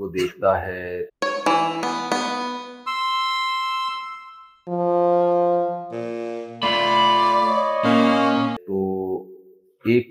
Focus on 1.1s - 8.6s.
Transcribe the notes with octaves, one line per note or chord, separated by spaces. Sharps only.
C#5
E3
B3
B3
C6 E6
F3
A#2
A3 F4 D5 B5
C#5 D#5
A#2 A#3 C#4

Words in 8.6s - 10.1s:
تو ایک